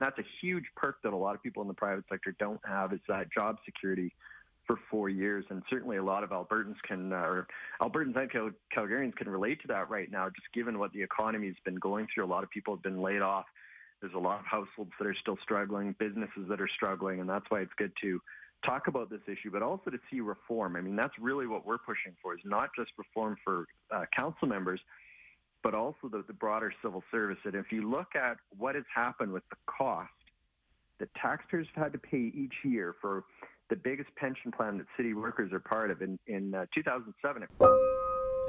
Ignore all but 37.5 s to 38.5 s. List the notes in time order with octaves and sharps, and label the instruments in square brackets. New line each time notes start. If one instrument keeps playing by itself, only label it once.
[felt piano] C5 D#6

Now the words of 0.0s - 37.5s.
that's a huge perk that a lot of people in the private sector don't have is that job security for four years. And certainly a lot of Albertans can, uh, or Albertans and Cal- Calgarians can relate to that right now, just given what the economy has been going through. A lot of people have been laid off. There's a lot of households that are still struggling, businesses that are struggling, and that's why it's good to talk about this issue, but also to see reform. I mean, that's really what we're pushing for, is not just reform for uh, council members, but also the, the broader civil service. And if you look at what has happened with the cost that taxpayers have had to pay each year for the biggest pension plan that city workers are part of, in, in uh, 2007 it